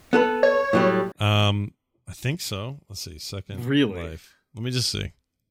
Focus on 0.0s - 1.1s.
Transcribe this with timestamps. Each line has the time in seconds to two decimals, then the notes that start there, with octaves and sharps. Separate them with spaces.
0.13 B3 A4 B4
0.43 C#5
0.73 A2 F#3 G3